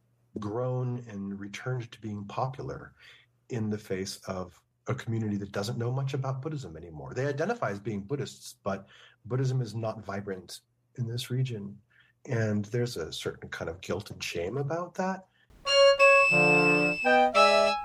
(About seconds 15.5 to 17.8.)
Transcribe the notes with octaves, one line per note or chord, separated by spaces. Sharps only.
C#5 F6
C#5 E7
D3 F3
B3 D#5 G5
G#3 D5 E5 G#5 E6